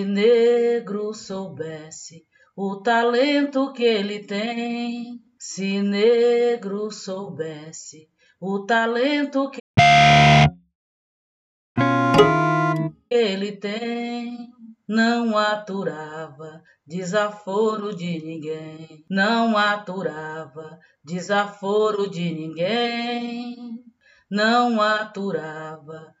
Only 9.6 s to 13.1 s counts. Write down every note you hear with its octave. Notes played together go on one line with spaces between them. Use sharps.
D2 F5
B2 C#4 F4
D#3 C#4 E4 G#4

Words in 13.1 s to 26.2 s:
ele tem, não aturava desaforo de ninguém, não aturava desaforo de ninguém não aturava